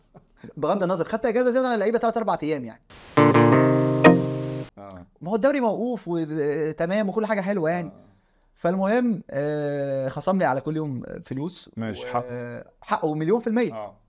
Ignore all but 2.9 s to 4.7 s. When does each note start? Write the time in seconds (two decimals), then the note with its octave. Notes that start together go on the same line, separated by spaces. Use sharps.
3.17 A#2 D3
3.34 A#2 D3
3.52 C3 D#3
4.04 F3 C4 D#4 A#4 D#5